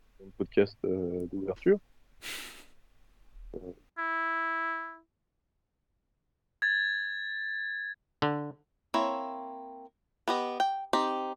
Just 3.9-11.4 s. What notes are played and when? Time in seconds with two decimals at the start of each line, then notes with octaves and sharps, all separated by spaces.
3.98 E4
6.62 G#6 A6
8.22 D3
8.94 A#3 C4 E4 C#5
10.28 B3 G4 D#5
10.60 G5
10.93 C4 D#4 G4